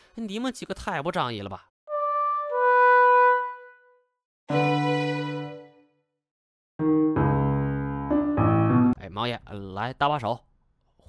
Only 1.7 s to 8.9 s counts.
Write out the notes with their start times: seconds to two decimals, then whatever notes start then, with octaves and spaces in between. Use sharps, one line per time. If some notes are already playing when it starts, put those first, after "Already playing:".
1.90 D5
2.52 B4
4.50 D3 B4
6.79 D#3
7.16 C#2
8.10 D4
8.37 A1
8.70 B2